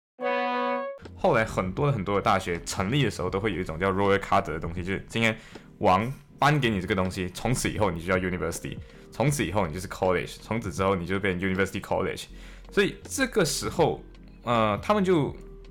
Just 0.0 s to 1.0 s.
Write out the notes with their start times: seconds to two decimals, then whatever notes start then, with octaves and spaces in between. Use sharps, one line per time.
0.21 B3 C#5
0.54 C#5